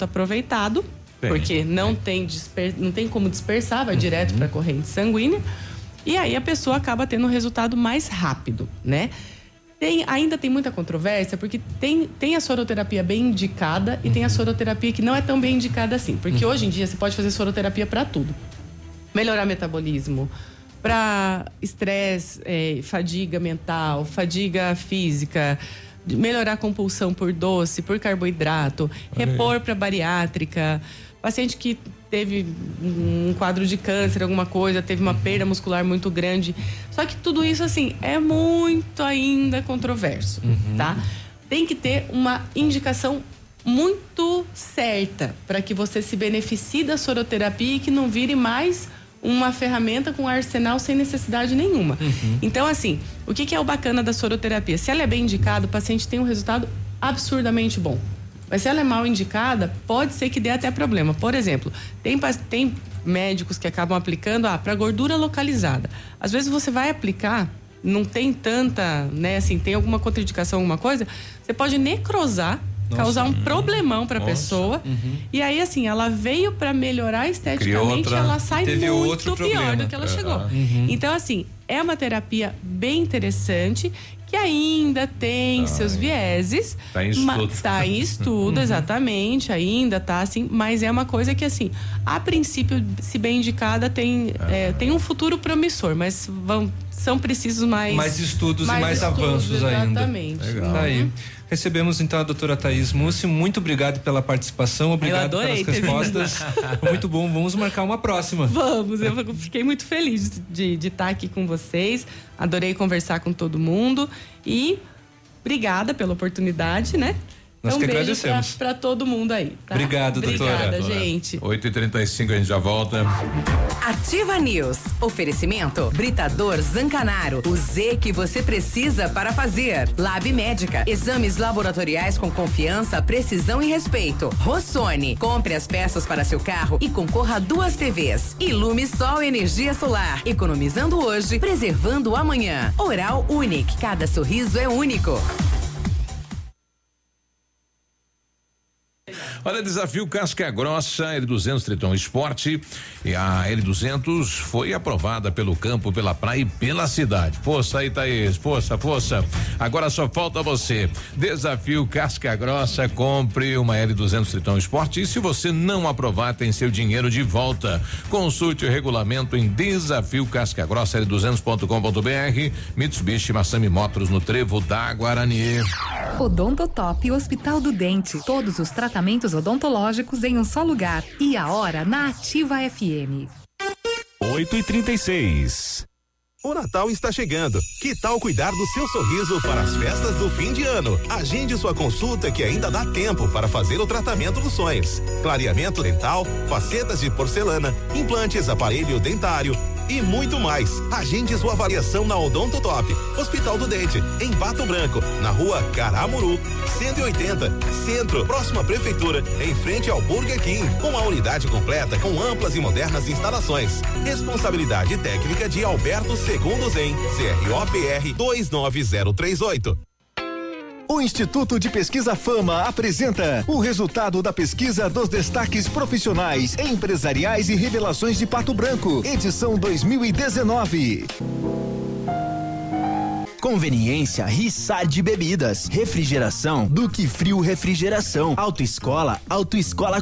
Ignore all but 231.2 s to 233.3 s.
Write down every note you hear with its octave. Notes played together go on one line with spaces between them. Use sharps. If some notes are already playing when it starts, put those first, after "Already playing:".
Already playing: C2 C3 E3 G3 A#3
C2 C3 E3 G3 A#3
G#1 G#2 D#3 F5
G#1 G#2 D#3 F#5
G5
G#5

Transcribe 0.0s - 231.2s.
aproveitado, Tem, porque não tem, disper, não tem como dispersar, vai direto para a corrente sanguínea. E aí a pessoa acaba tendo um resultado mais rápido, né? Tem, ainda tem muita controvérsia, porque tem, tem a soroterapia bem indicada e tem a soroterapia que não é tão bem indicada assim. Porque hoje em dia você pode fazer soroterapia para tudo. Melhorar metabolismo, para estresse, eh, fadiga mental, fadiga física, melhorar a compulsão por doce, por carboidrato, Olha repor para bariátrica, paciente que teve um quadro de câncer, alguma coisa, teve uma perda muscular muito grande. Só que tudo isso, assim, é muito ainda controverso, tá? Tem que ter uma indicação muito certa para que você se beneficie da soroterapia e que não vire mais uma ferramenta com arsenal sem necessidade nenhuma. Então, assim, o que, que é o bacana da soroterapia? Se ela é bem indicada, o paciente tem um resultado absurdamente bom. Mas se ela é mal indicada, pode ser que dê até problema. Por exemplo, tem, tem médicos que acabam aplicando ah, para gordura localizada. Às vezes você vai aplicar, não tem tanta, né, assim, tem alguma contraindicação, alguma coisa, você pode necrosar, Nossa. causar um problemão para a pessoa. E aí, assim, ela veio para melhorar esteticamente, outra- ela sai muito outro pior problema. do que ela É. chegou. Uhum. Então, assim, é uma terapia bem interessante que ainda tem seus vieses. Tá em estudo. Tá em estudo, Uhum. exatamente, ainda tá assim, mas é uma coisa que, assim, a princípio, se bem indicada, tem, é, tem um futuro promissor, mas vão, são precisos mais. Mais estudos e mais estudos, avanços ainda. Exatamente. Tá aí. Recebemos então a doutora Thaís Mussi. Muito obrigado pela participação, obrigado pelas respostas. Muito bom, vamos marcar uma próxima. Vamos, eu fiquei muito feliz de de estar aqui com vocês. Adorei conversar com todo mundo e obrigada pela oportunidade, né? Nós então, que agradecemos. pra todo mundo aí. Tá? Obrigado, Obrigada, gente. 8h35 a gente já volta. Ativa News. Oferecimento Britador Zancanaro. O Z que você precisa para fazer. Lab Médica. Exames laboratoriais com confiança, precisão e respeito. Rossoni. Compre as peças para seu carro e concorra a duas TVs. Ilume Sol Energia Solar. Economizando hoje, preservando amanhã. Oral Unique. Cada sorriso é único. Olha, desafio Casca Grossa L200 Triton Esporte. E a L200 foi aprovada pelo campo, pela praia e pela cidade. Força aí, Thaís. Força, força. Agora só falta você. Desafio Casca Grossa. Compre uma L200 Triton Esporte. E se você não aprovar, tem seu dinheiro de volta. Consulte o regulamento em desafio Casca Grossa L200.com.br. Mitsubishi Massami Motors no Trevo da Guarani. Odontotop Hospital do Dente. Todos os tratamentos odontológicos em um só lugar. E a hora na Ativa FM. 8 e 36 O Natal está chegando. Que tal cuidar do seu sorriso para as festas do fim de ano? Agende sua consulta que ainda dá tempo para fazer o tratamento dos sonhos. Clareamento dental, facetas de porcelana, implantes, aparelho dentário e muito mais. Agende sua avaliação na Odonto Top, Hospital do Dente, em Pato Branco, na rua Caramuru, 180, Centro, próxima Prefeitura, em frente ao Burger King. Uma unidade completa com amplas e modernas instalações. Responsabilidade técnica de Alberto Segundo Zen, CROPR 29038. O Instituto de Pesquisa Fama apresenta o resultado da pesquisa dos destaques profissionais, empresariais e revelações de Pato Branco, edição 2019.